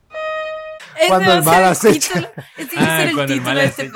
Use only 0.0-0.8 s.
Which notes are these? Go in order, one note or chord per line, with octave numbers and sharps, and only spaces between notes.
D#5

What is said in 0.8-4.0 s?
Ese Cuando el mal ser acecha. título- a Ah, el título mal de este acecha.